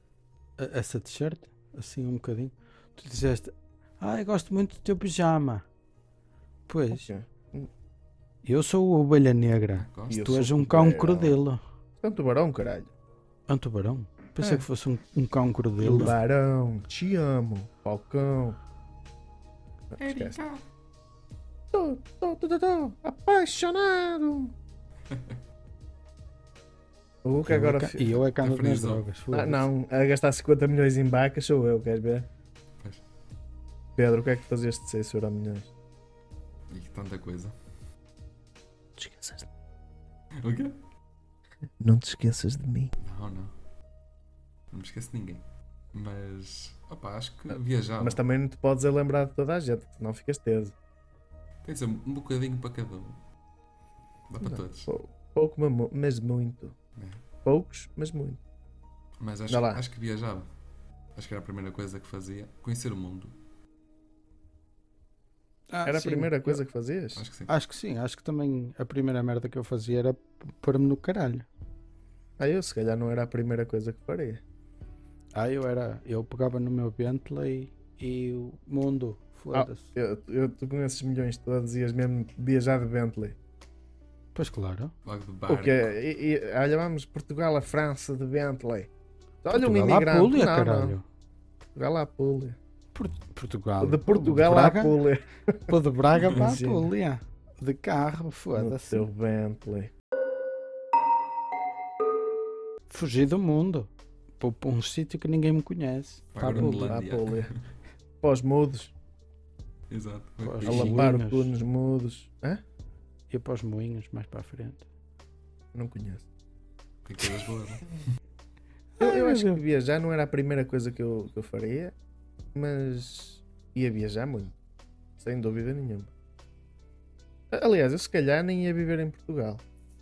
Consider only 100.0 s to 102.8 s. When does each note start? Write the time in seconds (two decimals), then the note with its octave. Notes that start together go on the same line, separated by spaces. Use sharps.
100.12 C5
100.93 A#5
101.52 F#5
102.00 A4